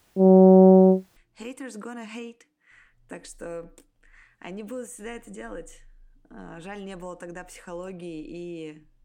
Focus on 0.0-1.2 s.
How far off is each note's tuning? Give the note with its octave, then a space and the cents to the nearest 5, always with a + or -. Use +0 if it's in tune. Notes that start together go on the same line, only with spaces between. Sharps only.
F#3 +30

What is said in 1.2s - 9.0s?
Haters gonna hate. Так что они будут всегда это делать. А, жаль, не было тогда психологии и